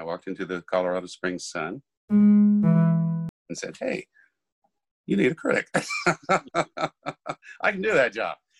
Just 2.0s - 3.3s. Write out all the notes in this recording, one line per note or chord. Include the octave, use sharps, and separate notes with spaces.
G#3
E3